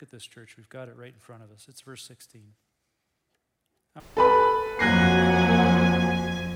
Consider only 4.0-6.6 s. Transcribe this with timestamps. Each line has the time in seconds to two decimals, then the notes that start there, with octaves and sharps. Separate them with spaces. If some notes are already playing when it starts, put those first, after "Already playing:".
4.17 A4 B4 B5
4.79 F2 F#3 A#3 F#5 G#5 F#6 A#6 C7